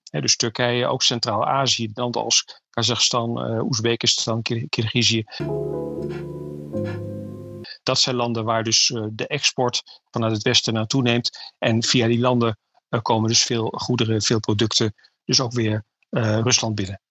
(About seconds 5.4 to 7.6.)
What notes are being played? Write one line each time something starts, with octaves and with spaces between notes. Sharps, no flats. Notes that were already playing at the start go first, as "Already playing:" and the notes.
Already playing: D2 D3 F3 E4
G#4
B4
D2 D3 F3
G#1 G#2 F3 C5